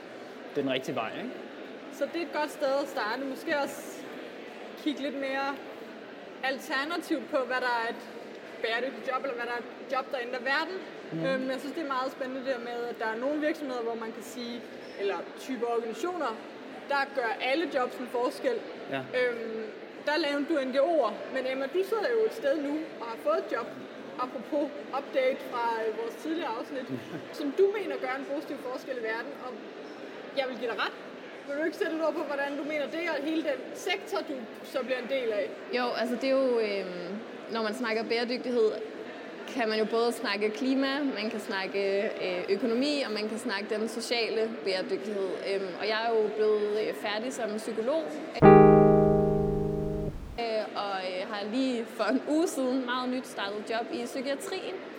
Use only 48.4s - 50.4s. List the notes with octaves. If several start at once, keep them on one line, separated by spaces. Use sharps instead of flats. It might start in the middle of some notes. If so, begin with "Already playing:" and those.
D#3 G#3 G4